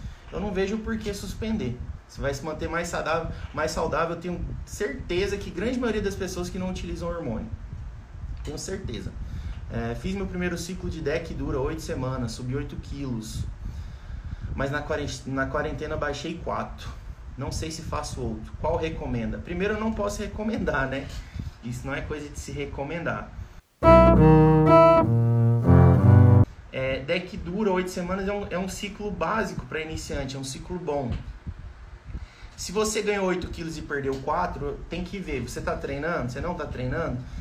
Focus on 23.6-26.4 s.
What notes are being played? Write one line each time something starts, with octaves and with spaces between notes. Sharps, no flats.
B1 E4
D#3
E4
A#2
F2 C3
G2 B2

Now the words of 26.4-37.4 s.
É, deck dura 8 semanas é um, é um ciclo básico para iniciante, é um ciclo bom. Se você ganhou 8 quilos e perdeu 4, tem que ver. Você está treinando? Você não está treinando?